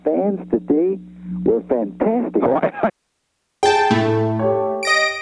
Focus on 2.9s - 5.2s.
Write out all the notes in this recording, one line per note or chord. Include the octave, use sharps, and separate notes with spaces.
G#4 G5 A5
A2 A3
G4 C#5
D#5 A#6 D7